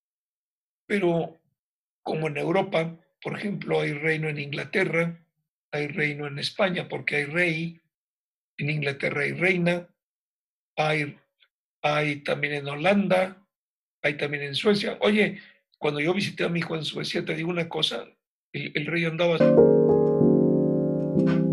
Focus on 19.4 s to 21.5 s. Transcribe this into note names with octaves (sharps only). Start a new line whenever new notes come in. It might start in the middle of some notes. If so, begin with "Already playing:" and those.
Already playing: D#3 F#3 A#3 C#4 C5 D5
G#4 A#4
G#4
D#3 F#3 A#3 C#4
E3 G3 C4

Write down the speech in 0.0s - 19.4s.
pero como en Europa, por ejemplo, hay reino en Inglaterra, hay reino en España porque hay rey, en Inglaterra hay reina, hay hay también en Holanda, hay también en Suecia. Oye, cuando yo visité a mi hijo en Suecia, te digo una cosa, el, rey andaba